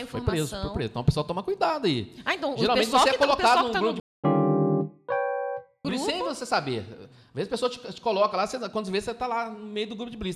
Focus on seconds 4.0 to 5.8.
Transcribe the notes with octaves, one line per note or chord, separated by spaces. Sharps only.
D3 D#3 G3 C#4 F4 G4
B4 C#5 G5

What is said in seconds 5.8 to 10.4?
de blitz sem você saber. Às vezes a pessoa te, te coloca lá, você, quando você vê, você está lá no meio do grupo de blitz.